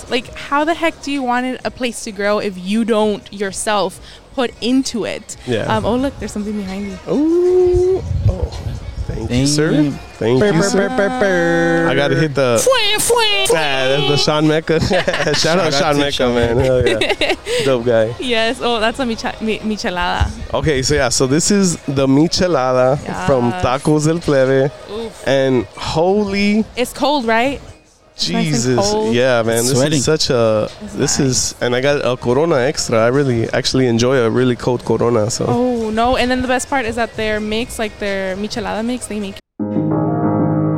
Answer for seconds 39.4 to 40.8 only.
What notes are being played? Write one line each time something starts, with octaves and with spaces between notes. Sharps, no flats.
G#2
D#3
A#1
A#3
G#2
D#3